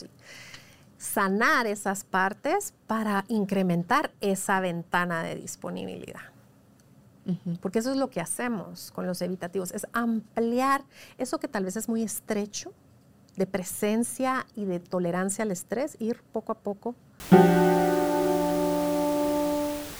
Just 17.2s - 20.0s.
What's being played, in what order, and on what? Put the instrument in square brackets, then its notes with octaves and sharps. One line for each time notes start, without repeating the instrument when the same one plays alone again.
[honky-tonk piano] F3 F#4 G4 [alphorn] D4